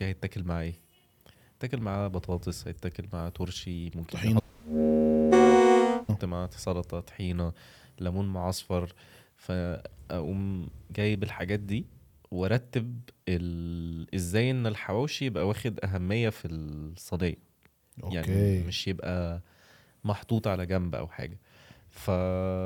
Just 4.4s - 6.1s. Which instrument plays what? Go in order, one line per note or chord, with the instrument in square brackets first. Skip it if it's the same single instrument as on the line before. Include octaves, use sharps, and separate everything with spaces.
[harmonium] D#2
[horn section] A#3 B3 [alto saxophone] F#4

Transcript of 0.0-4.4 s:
هيتاكل معاه إيه؟ هيتاكل معاه بطاطس هيتاكل معاه ترشي ممكن طحينة.